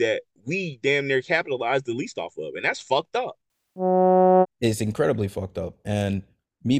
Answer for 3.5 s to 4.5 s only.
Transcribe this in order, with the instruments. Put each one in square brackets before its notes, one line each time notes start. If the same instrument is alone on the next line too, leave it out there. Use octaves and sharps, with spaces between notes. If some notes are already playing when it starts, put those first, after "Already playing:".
[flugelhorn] F#3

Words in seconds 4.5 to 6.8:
It's incredibly fucked up. And me